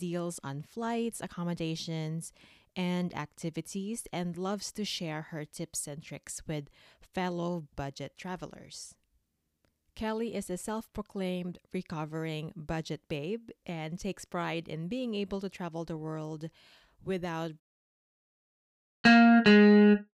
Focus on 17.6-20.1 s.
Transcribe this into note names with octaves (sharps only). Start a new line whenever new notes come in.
A#3
G#3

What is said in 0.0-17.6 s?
deals on flights, accommodations, and activities, and loves to share her tips and tricks with fellow budget travelers. Kelly is a self proclaimed recovering budget babe and takes pride in being able to travel the world without